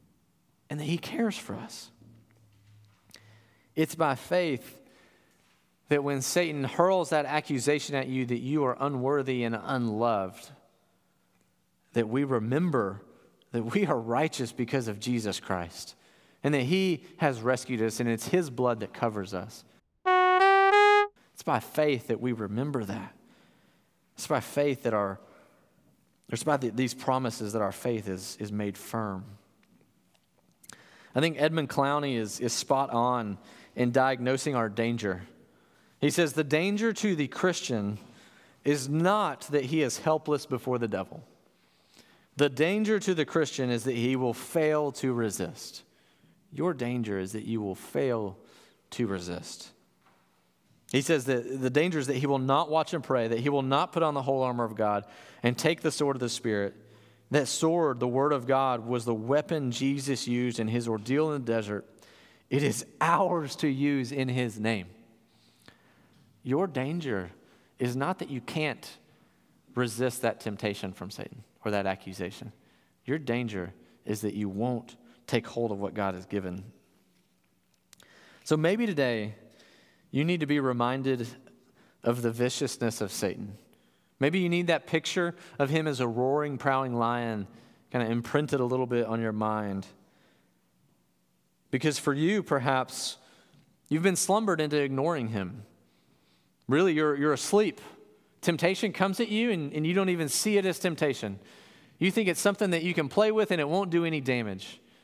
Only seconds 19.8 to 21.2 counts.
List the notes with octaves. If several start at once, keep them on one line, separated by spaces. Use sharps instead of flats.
F#4
G4
G#4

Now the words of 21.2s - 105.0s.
It's by faith that we remember that. It's by faith that our, it's by the, these promises that our faith is, is made firm. I think Edmund Clowney is, is spot on in diagnosing our danger. He says, The danger to the Christian is not that he is helpless before the devil. The danger to the Christian is that he will fail to resist. Your danger is that you will fail to resist. He says that the danger is that he will not watch and pray, that he will not put on the whole armor of God and take the sword of the Spirit. That sword, the word of God, was the weapon Jesus used in his ordeal in the desert. It is ours to use in his name. Your danger is not that you can't resist that temptation from Satan or that accusation. Your danger is that you won't take hold of what God has given. So maybe today you need to be reminded of the viciousness of Satan. Maybe you need that picture of him as a roaring, prowling lion kind of imprinted a little bit on your mind. Because for you, perhaps, you've been slumbered into ignoring him. Really, you're, you're asleep. Temptation comes at you, and, and you don't even see it as temptation. You think it's something that you can play with and it won't do any damage.